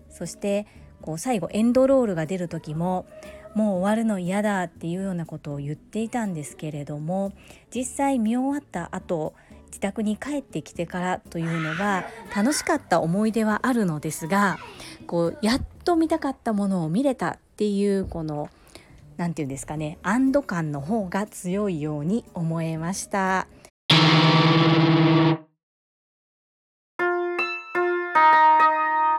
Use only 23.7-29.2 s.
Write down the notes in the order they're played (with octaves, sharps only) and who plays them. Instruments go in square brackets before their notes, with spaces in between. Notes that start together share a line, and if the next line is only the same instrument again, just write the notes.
[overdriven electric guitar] D#3 E3
[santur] F4
E6
F4
D#4
A#5
D#5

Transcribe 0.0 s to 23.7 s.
そしてこう最後エンドロールが出る時ももう終わるの嫌だっていうようなことを言っていたんですけれども実際見終わった後自宅に帰ってきてからというのは楽しかった思い出はあるのですがこうやっと見たかったものを見れたっていうこの何て言うんですかね安堵感の方が強いように思えました。